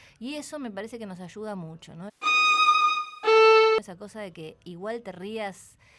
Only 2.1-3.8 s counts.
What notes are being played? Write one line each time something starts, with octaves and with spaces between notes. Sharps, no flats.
D#6
A4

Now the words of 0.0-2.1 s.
Y eso me parece que nos ayuda mucho, ¿no?